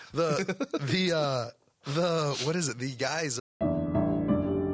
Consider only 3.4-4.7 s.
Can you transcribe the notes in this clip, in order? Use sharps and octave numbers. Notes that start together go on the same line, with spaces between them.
F#1 E2 D3 E5
A1 G2 D3 E5
F#1 F#2 D3 D5
G4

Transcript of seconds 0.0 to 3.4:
the the uh, the what is it? The guys.